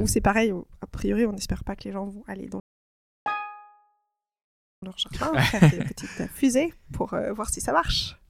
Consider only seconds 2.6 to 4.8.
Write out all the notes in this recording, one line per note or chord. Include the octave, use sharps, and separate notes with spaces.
G#5 D#6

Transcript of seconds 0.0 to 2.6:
où c'est pareil, où, a priori, on n'espère pas que les gens vont aller dans